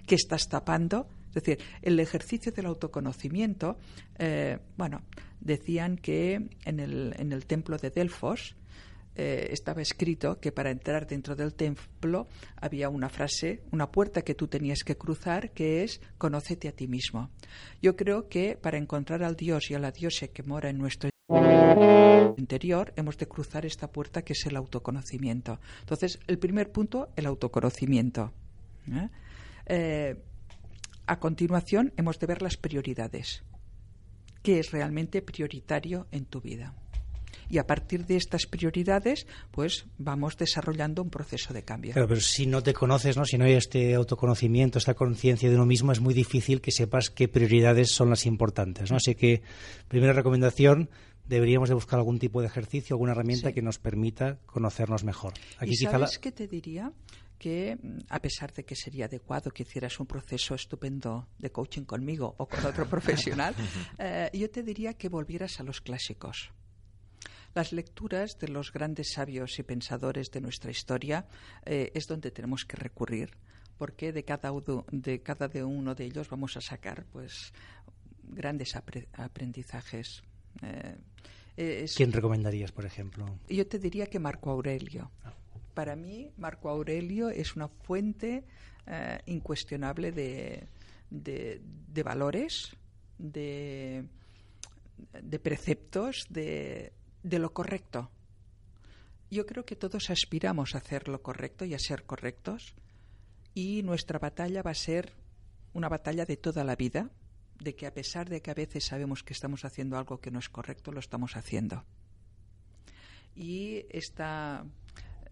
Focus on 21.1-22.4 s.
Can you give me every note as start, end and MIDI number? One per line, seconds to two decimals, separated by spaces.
21.31 21.73 42
21.31 21.73 48
21.31 21.73 52
21.75 22.25 45
21.75 22.25 56